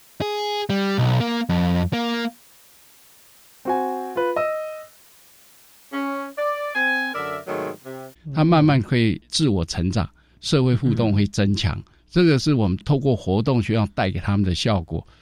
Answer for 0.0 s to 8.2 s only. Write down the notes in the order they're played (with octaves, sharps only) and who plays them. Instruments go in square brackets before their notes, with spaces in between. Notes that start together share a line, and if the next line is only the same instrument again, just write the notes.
[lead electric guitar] G#4
G3
B1
A#3
F2
A#3
[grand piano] C4 F#4 G#5
F4 B4
D#5 E6
[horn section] C#4
D5
C4 G#5
F#2 D3 A#4 D5 E5
G#2 C3 D#3 F#3 G#3 A3
C3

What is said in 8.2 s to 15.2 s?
他慢慢可以自我成长，社会互动会增强，这个是我们透过活动学校带给他们的效果。